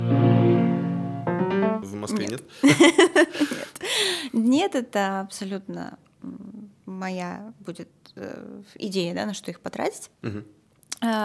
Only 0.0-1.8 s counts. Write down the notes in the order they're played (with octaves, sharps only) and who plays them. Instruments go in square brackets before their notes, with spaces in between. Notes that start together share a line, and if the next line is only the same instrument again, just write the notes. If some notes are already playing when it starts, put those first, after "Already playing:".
Already playing: [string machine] A#2 F3 A#3
[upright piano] C#3
C#3
F3
F#3
G3
A3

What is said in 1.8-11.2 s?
в Москве, нет? Нет, это абсолютно моя будет э, идея, да, на что их потратить. А,